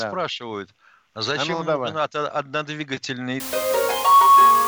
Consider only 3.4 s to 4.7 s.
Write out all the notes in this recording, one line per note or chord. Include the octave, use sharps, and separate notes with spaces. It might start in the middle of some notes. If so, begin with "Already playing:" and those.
Already playing: C4
C5 D#5
A#4 C#5
G#5 C6
A#5 C#6
A#5 C#6
A#3 F4 G#4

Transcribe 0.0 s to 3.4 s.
да. спрашивают, а зачем а ну, нужен однодвигательный